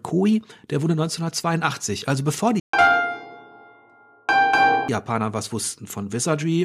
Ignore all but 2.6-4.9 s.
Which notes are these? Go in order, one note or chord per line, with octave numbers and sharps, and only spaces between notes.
G5
F5
G5
G5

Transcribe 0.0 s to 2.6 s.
Koei. Der wurde 1982, also bevor die